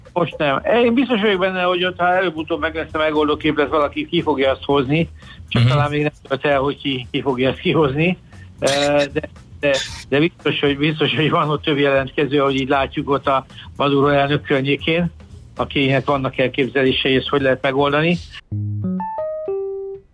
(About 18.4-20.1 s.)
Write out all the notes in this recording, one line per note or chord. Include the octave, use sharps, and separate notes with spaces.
G#2
F#3
A5
D#5
G4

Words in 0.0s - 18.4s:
most nem. Én biztos vagyok benne, hogy ott, ha előbb-utóbb meg lesz a megoldó kép, lesz valaki ki fogja azt hozni, csak uh-huh. talán még nem tudod el, hogy ki, ki fogja ezt kihozni de, de de, de biztos, hogy, biztos, hogy van ott több jelentkező, hogy így látjuk ott a Maduro elnök környékén, akinek vannak elképzelései, ezt hogy lehet megoldani.